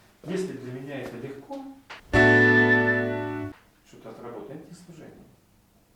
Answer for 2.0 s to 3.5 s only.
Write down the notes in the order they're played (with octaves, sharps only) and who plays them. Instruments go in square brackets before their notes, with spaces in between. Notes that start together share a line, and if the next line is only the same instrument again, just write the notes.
[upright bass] A2 [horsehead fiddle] B3 A4 [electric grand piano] D4 F#4 E5 [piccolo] A6